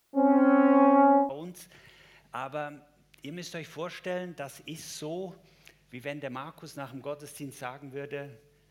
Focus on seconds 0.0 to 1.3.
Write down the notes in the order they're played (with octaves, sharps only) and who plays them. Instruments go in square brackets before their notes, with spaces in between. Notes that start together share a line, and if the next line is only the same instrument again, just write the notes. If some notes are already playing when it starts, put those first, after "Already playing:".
[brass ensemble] C4 C#4